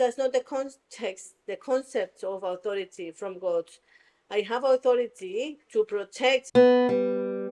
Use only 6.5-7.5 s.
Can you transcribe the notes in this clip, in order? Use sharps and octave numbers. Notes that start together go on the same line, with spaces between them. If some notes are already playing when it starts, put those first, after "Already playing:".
B3
G3